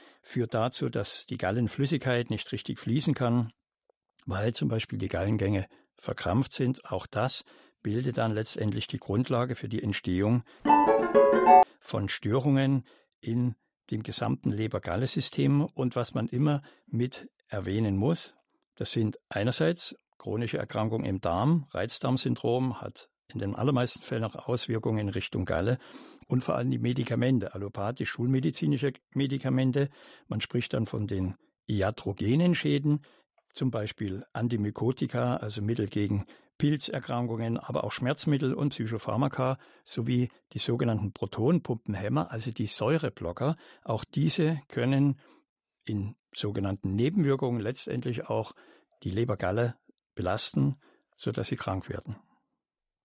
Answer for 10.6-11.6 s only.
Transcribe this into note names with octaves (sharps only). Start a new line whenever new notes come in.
D4 B4 A5
E4 A4 C#5 G5
E4 F4
G#4 B4 C#5
F4 F#4 C5
G4 C#5 F#5 A5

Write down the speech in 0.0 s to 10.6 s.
führt dazu, dass die Gallenflüssigkeit nicht richtig fließen kann, weil zum Beispiel die Gallengänge verkrampft sind. Auch das bildet dann letztendlich die Grundlage für die Entstehung